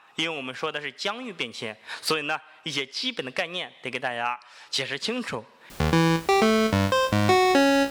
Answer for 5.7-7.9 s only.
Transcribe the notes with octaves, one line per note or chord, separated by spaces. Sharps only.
D#2
E3
G4
A3
G2
C5
G#2
F#4
C#4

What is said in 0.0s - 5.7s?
因为我们说的是疆域变迁，所以呢，一些基本的概念得给大家解释清楚。